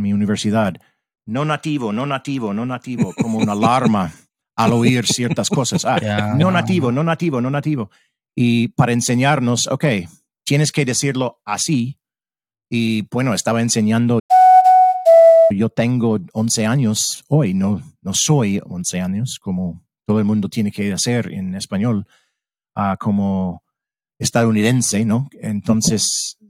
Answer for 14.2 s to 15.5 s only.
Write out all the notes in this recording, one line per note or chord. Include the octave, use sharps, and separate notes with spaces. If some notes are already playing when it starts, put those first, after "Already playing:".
F#5
F#5
E5